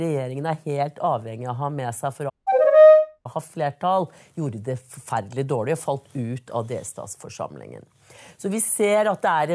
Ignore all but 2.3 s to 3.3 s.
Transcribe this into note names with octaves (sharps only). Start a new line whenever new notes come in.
G5
C5
D#5
C#5
D#5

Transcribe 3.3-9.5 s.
å ha flertall, gjorde det forferdelig dårlig og falt ut av delstatsforsamlingen. Så vi ser at det er